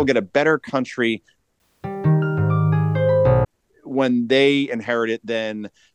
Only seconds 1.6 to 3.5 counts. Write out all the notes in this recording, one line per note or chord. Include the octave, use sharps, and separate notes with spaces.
G3
D#3
F6
G#2
D6
G#4
C5
B5
B1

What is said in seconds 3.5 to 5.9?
when they inherit it than